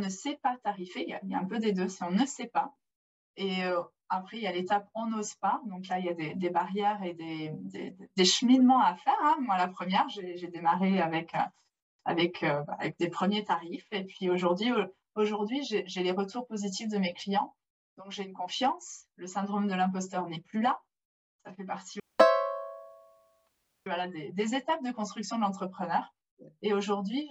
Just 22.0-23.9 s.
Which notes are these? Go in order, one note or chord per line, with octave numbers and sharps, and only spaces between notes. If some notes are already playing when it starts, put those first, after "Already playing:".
C5 C#5 E5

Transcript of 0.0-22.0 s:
ne sait pas tarifer. Il y, a un peu des deux, c'est on ne sait pas. Et euh, après, il y a l'étape on n'ose pas. Donc là, il y a des, barrières et des, cheminements à faire. Hein. Moi, la première, j'ai démarré avec, euh, avec, euh, avec des premiers tarifs. Et puis aujourd'hui, aujourd'hui j'ai les retours positifs de mes clients. Donc j'ai une confiance. Le syndrome de l'imposteur n'est plus là. Ça fait partie